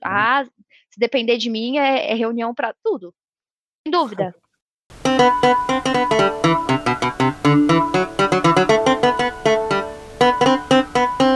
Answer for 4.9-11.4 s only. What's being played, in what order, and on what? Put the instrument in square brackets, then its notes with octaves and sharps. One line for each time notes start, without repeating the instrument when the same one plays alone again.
[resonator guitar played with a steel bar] C4
B3
B3
C4
C4
B3
A3
G3
E3
C3
B2
B2
C3
D3
E3
F#3
G3
F#3
E3
F#3
A3
C4
B3
B3
A3
G3
B3
B3
C4
C4
B3
C4